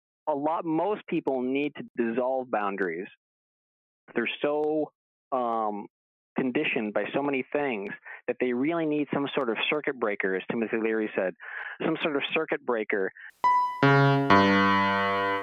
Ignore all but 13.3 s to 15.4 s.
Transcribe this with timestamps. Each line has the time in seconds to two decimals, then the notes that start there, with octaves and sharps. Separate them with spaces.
13.44 B5
13.82 C#3
14.30 G2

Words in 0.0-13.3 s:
a lot, most people need to dissolve boundaries. They're so um, conditioned by so many things that they really need some sort of circuit breaker, as Timothy Leary said, some sort of circuit breaker